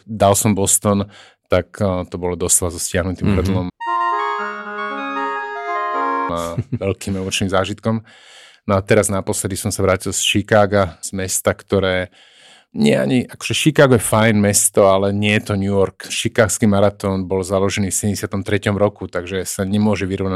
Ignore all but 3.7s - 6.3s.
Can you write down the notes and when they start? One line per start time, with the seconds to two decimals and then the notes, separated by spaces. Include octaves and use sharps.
3.81 A#5
3.87 F4
4.00 A#5
4.12 G#4
4.19 C#6
4.39 G#3 F6
4.65 G#3
4.78 C#6
4.90 C#4
4.97 D#6
5.16 G#4 A#5
5.36 G#5
5.42 G#4
5.55 F5
5.68 F4
5.75 D#5
5.94 C#4 A#4